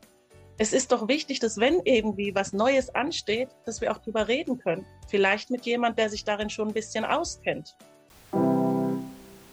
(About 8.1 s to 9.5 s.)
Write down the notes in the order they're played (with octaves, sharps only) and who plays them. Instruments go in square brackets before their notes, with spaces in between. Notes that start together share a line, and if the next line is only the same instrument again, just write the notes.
[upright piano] C3 E3 G3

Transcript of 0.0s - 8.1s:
es ist doch wichtig, dass wenn irgendwie was Neues ansteht, dass wir auch drüber reden können. Vielleicht mit jemand, der sich darin schon ein bisschen auskennt.